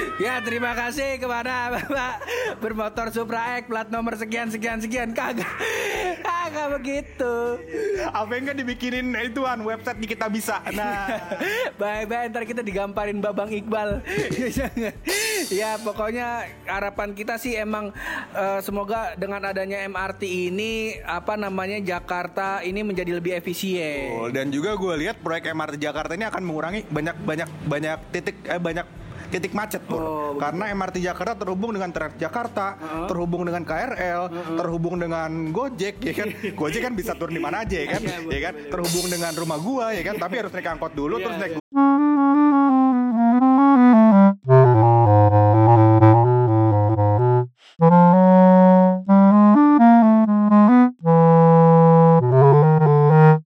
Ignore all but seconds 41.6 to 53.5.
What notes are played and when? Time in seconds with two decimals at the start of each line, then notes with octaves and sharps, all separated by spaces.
41.75 C#4
41.98 D4
42.16 C#4
42.34 D4
42.52 C#4
42.69 C4
42.92 B3
43.12 A3
43.17 A#3
43.33 B3
43.41 C4
43.58 C#4
43.76 B3
43.93 A3
44.12 G3
44.47 C3
44.65 B2
44.75 A2
44.83 A#2
45.06 G#2
45.30 G#2
45.54 A2
45.67 A#2
45.76 A2
46.00 A2
46.14 A#2
46.24 B2
46.47 A2
46.72 G#2
46.89 A2
46.96 G#2
47.19 B2
47.81 E3
47.90 F3
48.13 F#3
49.08 G3
49.32 G#3
49.55 D4
49.79 A#3
50.03 A3
50.26 G#3
50.50 G#3
50.68 B3
51.03 E3
52.21 B2
52.32 C3
52.43 C#3
52.53 D3
52.63 D#3
52.79 D#3
52.86 D3
53.11 D#3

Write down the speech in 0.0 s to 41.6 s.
Ya terima kasih kepada bapak bermotor Supra X plat nomor sekian sekian sekian. Kagak kagak begitu. Apa enggak dibikinin ituan website di kita bisa. Nah. Bye-bye ntar kita digamparin Babang Iqbal. Ya pokoknya harapan kita sih emang eh, Semoga dengan adanya MRT ini Apa namanya Jakarta ini menjadi lebih efisien. Betul. Dan juga gue lihat proyek MRT Jakarta ini akan mengurangi banyak banyak banyak titik eh, banyak titik macet Pur. Oh, betul. Karena MRT Jakarta terhubung dengan Transjakarta, terhubung dengan KRL, terhubung dengan Gojek ya kan. Gojek kan bisa turun di mana aja ya kan. Iya, ya kan? Terhubung dengan rumah gua ya kan, tapi harus naik angkot dulu Iya, terus naik iya.